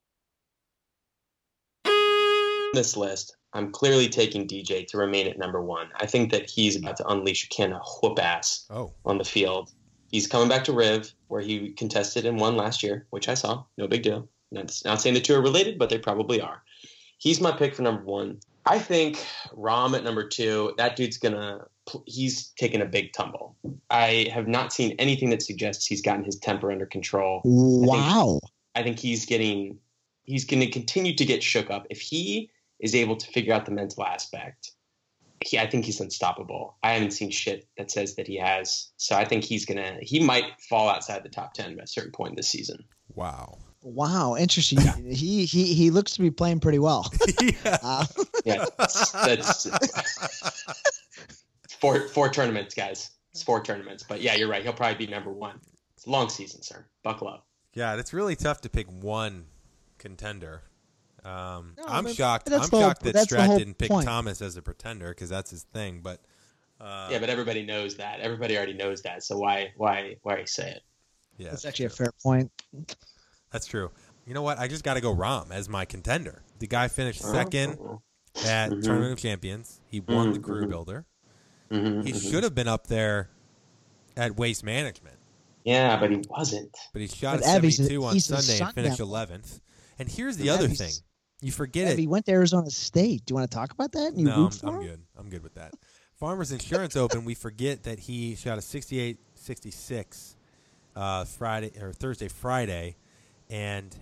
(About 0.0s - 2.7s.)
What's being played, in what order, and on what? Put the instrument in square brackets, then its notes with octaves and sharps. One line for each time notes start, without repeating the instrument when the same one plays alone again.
[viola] G#4